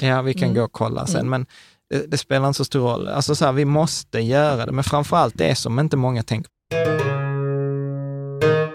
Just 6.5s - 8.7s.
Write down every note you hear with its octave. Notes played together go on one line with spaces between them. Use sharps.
E3
D#3
C#3
D#3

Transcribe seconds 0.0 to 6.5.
Ja, vi kan Mm. gå och kolla sen, Mm. men det, det spelar inte så stor roll. Alltså så här, vi måste göra det, men framför allt det som inte många tänker